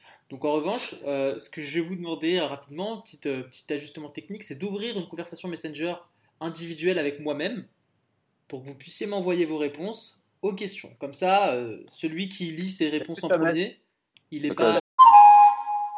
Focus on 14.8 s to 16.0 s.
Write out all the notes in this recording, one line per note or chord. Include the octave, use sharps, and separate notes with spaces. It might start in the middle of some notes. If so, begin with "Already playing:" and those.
C6
A#5
G#5